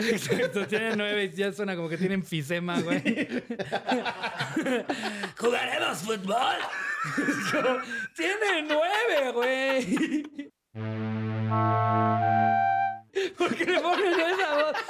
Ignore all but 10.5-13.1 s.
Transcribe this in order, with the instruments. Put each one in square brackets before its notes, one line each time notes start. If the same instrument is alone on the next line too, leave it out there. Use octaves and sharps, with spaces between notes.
[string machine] A2
[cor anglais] A3 [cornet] F5
[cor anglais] G5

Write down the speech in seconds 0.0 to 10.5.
Exacto, tiene nueve y ya suena como que tiene enfisema, güey. ¿Jugaremos fútbol? tiene nueve, güey.